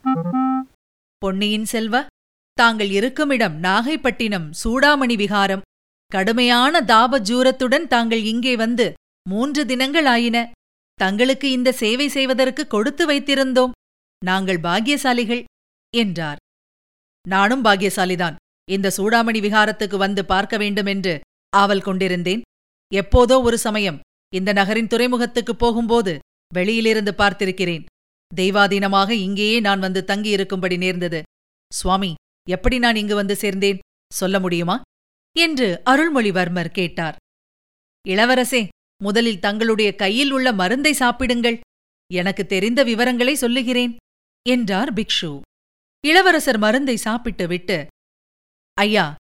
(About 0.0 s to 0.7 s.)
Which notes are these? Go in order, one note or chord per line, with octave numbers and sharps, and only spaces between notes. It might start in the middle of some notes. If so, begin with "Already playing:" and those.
C4
E3
F3
C4